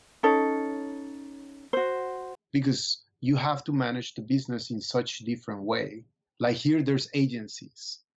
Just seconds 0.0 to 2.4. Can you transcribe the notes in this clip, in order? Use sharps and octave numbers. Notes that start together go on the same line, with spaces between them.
C#4 D#4 A4 C#5
F#4 C5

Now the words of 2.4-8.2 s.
because you have to manage the business in such different way. Like here, there's agencies.